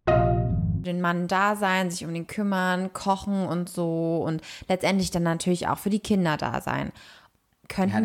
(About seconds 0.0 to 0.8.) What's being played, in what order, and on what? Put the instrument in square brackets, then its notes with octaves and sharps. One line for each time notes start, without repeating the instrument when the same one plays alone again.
[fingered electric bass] A#1 C3 [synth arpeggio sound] F4 D#5 F5
[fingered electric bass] G#1 F2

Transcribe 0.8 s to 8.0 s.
den Mann da sein, sich um ihn kümmern, kochen und so und letztendlich dann natürlich auch für die Kinder da sein. Könnten